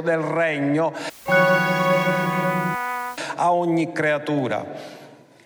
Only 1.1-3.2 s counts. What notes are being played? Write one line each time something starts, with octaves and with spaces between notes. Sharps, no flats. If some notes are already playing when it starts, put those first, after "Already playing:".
D#3 F3 F#3 B3 C#5 G5 F#6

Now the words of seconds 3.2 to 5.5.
a ogni creatura